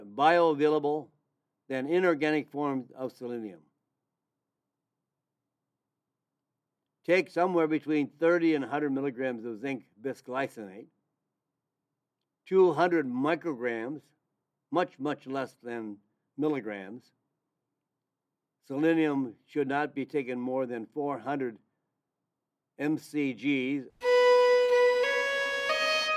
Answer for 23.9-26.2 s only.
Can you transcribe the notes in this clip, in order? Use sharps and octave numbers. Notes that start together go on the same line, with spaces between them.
B4
B4
C#5
D#5